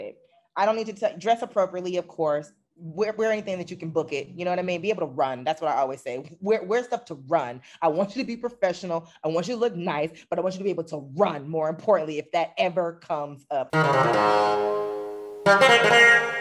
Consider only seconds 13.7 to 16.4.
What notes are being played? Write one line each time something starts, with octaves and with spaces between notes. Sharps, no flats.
D#3
C#3
C3
A#2
G#2
G3
C4
A#3
G#3
A#3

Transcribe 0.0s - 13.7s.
it. I don't need to t- dress appropriately of course wear, wear anything that you can book it. You know what I mean? Be able to run. That's what I always say. Wear, wear stuff to run. I want you to be professional. I want you to look nice, but I want you to be able to run more importantly, if that ever comes up.